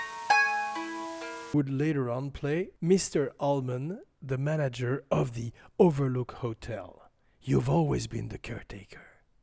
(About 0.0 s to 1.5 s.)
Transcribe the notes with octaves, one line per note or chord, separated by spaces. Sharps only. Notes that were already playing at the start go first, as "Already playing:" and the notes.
Already playing: A3 A#5
A3 G#5
E4
A#3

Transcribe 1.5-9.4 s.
would later on play Mr. Ullman, the manager of the Overlook Hotel. You've always been the caretaker.